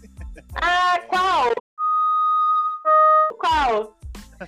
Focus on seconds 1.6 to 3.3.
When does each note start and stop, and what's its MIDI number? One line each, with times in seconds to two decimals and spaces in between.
1.80 2.78 87
2.86 3.27 75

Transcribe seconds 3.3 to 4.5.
Qual?